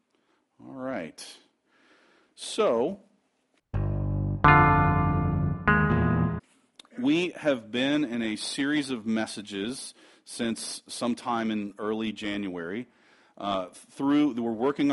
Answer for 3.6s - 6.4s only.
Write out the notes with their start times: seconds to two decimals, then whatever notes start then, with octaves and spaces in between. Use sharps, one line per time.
3.74 G1
4.44 G1 F2 D3 F4
5.68 D#2 G#3
5.90 E2 A#2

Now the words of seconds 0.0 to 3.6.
All right. So,